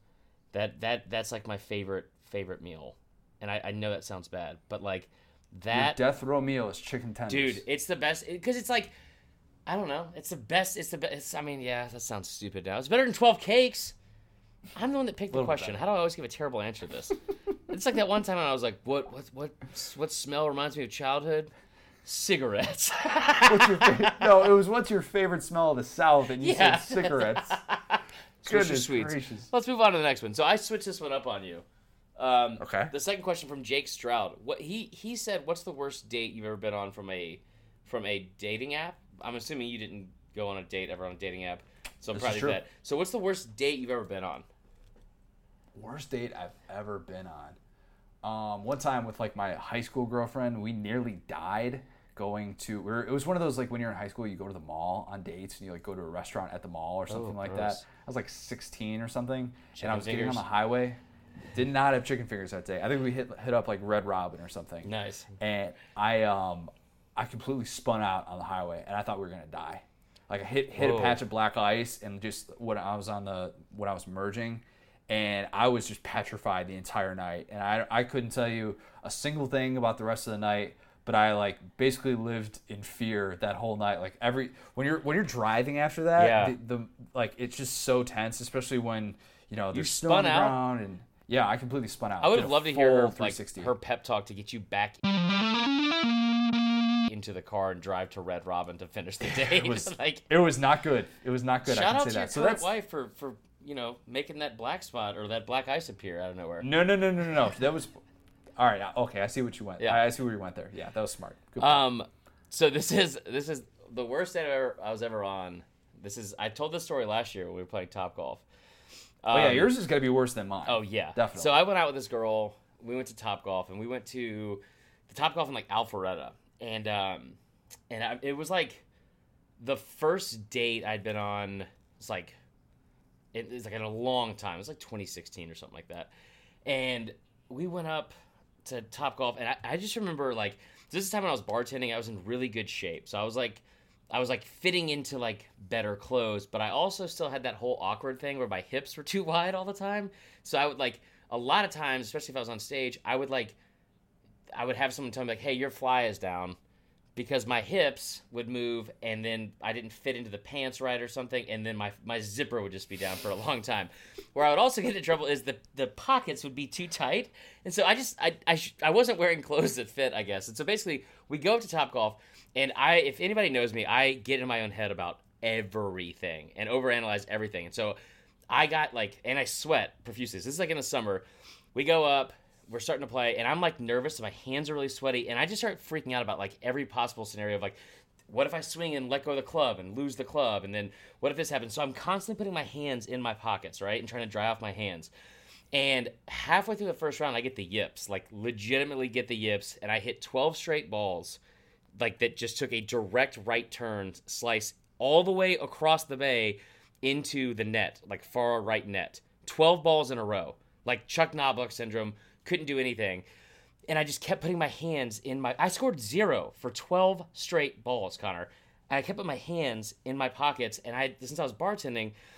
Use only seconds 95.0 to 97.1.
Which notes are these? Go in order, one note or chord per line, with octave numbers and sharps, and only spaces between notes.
G3
F3
G3
A3
A#3
C#4
D4
E4
A#3
A#3